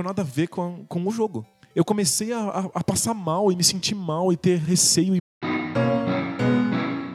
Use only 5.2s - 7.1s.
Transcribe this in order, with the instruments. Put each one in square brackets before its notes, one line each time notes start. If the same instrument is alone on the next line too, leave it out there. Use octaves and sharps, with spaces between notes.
[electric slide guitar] E3 B3 D#4 F#4
[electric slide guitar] B2 [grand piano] A#3 C#4
[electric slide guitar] F#3 C#4 E4
[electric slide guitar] B2 [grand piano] G#3 B3
[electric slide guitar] F#3 C#4 E4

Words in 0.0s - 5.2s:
nada a ver com, com o jogo. Eu comecei a, a- a passar mal e me sentir mal e ter receio e